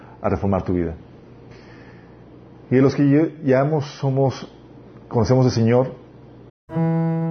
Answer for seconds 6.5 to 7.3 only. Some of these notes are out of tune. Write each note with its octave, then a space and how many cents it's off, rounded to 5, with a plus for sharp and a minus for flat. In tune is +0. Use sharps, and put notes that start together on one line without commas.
E3 -10